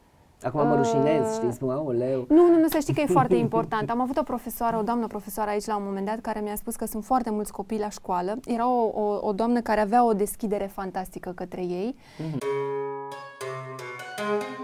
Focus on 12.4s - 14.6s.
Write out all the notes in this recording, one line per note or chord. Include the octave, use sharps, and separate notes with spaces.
C#3
C#5
C3
B2
F#5
G#3
C4